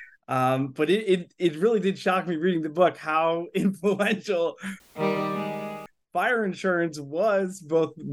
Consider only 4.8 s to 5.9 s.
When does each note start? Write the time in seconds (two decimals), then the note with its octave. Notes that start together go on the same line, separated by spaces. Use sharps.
4.96 D#3 G3
5.34 G#3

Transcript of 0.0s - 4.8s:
Um, but it, it it really did shock me reading the book how influential